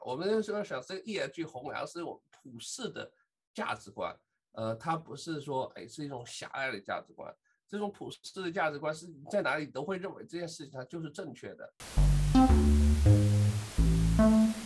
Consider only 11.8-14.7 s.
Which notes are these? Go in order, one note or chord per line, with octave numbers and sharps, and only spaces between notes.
G1
C4
D2
G#2
A1
A3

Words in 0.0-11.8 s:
我们说想，这个 ESG 弘扬是我们普世的 价值观，呃，它不是说哎是一种狭隘的价值观。这种普世的价值观是你在哪里都会认为这件事情它就是正确的。